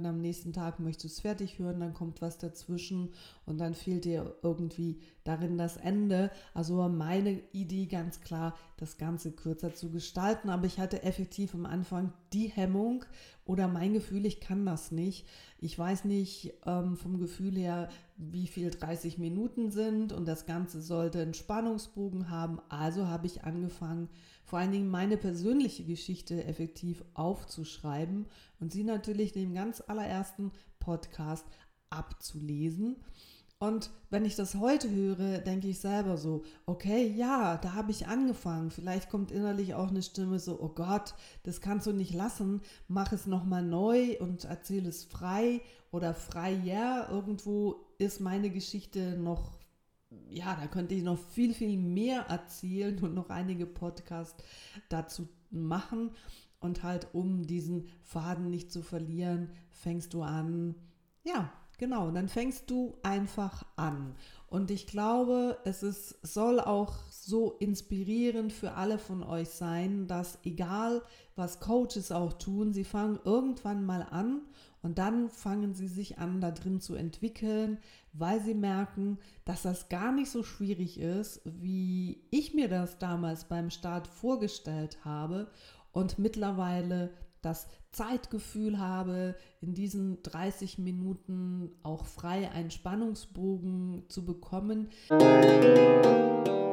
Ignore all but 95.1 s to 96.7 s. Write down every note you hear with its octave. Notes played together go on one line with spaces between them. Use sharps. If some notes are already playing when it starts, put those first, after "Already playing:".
Already playing: D#3 D#4
C3 G#4
G#4
G4
B3
G#4
A#3 G4
G3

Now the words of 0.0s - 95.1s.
am nächsten Tag möchtest du es fertig hören, dann kommt was dazwischen und dann fehlt dir irgendwie darin das Ende. Also war meine Idee ganz klar, das Ganze kürzer zu gestalten, aber ich hatte effektiv am Anfang die Hemmung oder mein Gefühl, ich kann das nicht. Ich weiß nicht ähm, vom Gefühl her, wie viel 30 Minuten sind und das Ganze sollte einen Spannungsbogen haben. Also habe ich angefangen, vor allen Dingen meine persönliche Geschichte effektiv aufzuschreiben und sie natürlich dem ganz allerersten Podcast abzulesen. Und wenn ich das heute höre, denke ich selber so, okay, ja, da habe ich angefangen. Vielleicht kommt innerlich auch eine Stimme so, oh Gott, das kannst du nicht lassen, mach es nochmal neu und erzähle es frei oder frei, ja, irgendwo ist meine Geschichte noch, ja, da könnte ich noch viel, viel mehr erzählen und noch einige Podcasts dazu machen. Und halt, um diesen Faden nicht zu verlieren, fängst du an, ja, Genau, und dann fängst du einfach an. Und ich glaube, es ist, soll auch so inspirierend für alle von euch sein, dass egal was Coaches auch tun, sie fangen irgendwann mal an und dann fangen sie sich an, da drin zu entwickeln, weil sie merken, dass das gar nicht so schwierig ist, wie ich mir das damals beim Start vorgestellt habe. Und mittlerweile das Zeitgefühl habe, in diesen 30 Minuten auch frei einen Spannungsbogen zu bekommen.